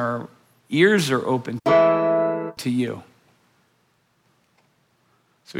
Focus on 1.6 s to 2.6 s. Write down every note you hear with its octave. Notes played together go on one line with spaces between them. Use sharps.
E3 G#3 A3 E4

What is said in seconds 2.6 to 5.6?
to you. So